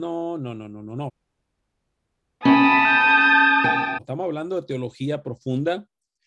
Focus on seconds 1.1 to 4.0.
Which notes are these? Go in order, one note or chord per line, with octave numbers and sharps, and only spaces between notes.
C#4 G5 A5 B5 D#6
G6
G5